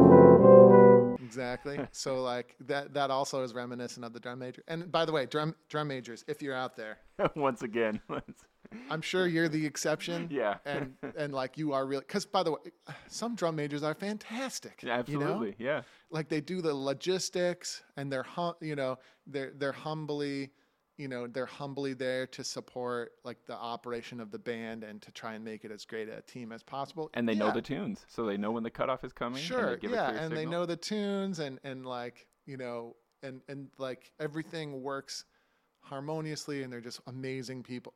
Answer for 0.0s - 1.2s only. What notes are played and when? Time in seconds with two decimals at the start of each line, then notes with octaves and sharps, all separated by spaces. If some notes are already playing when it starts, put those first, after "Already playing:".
Already playing: F#2 C#3 F3 A3 C4
0.08 B4
0.38 B2 G3 B3 C5
0.68 B4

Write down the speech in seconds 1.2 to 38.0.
exactly. So like that that also is reminiscent of the drum major. And by the way, drum drum majors, if you're out there. Once again, I'm sure you're the exception. Yeah. And and like you are really because by the way, some drum majors are fantastic. absolutely, You know? yeah. Like they do the logistics and they're hum, you know they're they're humbly you know they're humbly there to support like the operation of the band and to try and make it as great a team as possible. And they know the tunes, so they know when the cutoff is coming. and Sure, they give yeah, and they know the tunes and and like you know and and like everything works harmoniously and they're just amazing people.